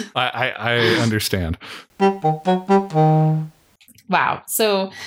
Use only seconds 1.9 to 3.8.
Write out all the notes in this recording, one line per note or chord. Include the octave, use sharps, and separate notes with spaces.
G3
D#3
F#3
G3
D#3